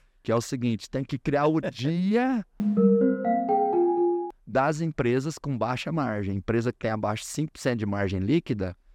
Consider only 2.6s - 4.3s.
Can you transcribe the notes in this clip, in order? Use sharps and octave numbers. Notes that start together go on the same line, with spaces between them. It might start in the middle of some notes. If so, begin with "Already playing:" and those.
Already playing: G#3
G3 A#4
C4 C5
A#3 F5
G#4 G5
F4 G#5
F4